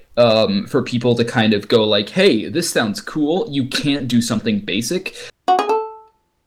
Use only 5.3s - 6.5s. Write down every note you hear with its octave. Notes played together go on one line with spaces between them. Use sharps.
F#4
G#4
A4